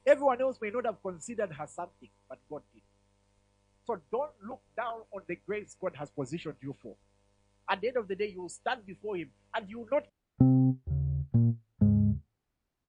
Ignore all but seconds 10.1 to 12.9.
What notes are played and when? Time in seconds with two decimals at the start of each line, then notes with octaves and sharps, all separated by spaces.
10.40 C3 C4
10.87 D#2 C#3
11.34 A#2 A#3
11.81 D#2 G#2 C#3 G#3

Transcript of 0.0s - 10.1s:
Everyone else may not have considered her something, but God did. So don't look down on the grace God has positioned you for. At the end of the day, you will stand before Him and you will not